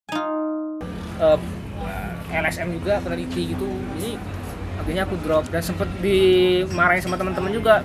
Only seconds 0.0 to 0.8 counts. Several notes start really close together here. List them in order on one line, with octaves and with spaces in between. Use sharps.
G#5 D#4 F4